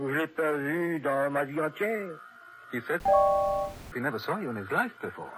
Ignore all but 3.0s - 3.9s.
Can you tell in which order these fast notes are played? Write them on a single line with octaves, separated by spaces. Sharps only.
G5 D5 D#5 C#6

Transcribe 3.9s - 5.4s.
he never saw you in his life before.